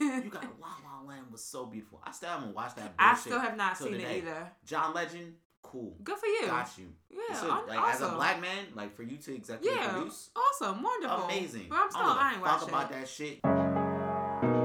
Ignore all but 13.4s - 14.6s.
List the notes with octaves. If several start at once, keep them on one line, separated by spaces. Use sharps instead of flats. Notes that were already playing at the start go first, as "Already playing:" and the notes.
F#2 C#3 G#3 C#4 C#5 E5
G#4
G#4
B2 A#3 D#4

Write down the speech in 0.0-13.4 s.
You got La La Land was so beautiful. I still haven't watched that. I still have not till seen it either. John Legend, cool. Good for you. Got you. Yeah. So, like, awesome. as a black man, like for you to executive yeah. produce, Awesome. Wonderful. amazing. But I'm still, I, I, ain't a fuck watching about that shit.